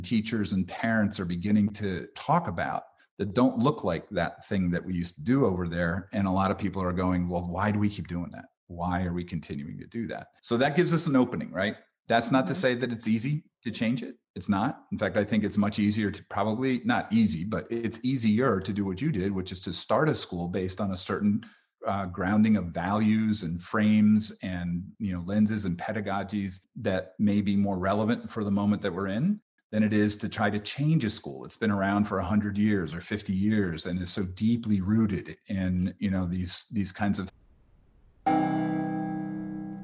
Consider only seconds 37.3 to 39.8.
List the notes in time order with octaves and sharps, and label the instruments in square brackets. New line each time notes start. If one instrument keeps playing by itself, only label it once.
[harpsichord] C2 E3 [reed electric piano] D#4 [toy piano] G5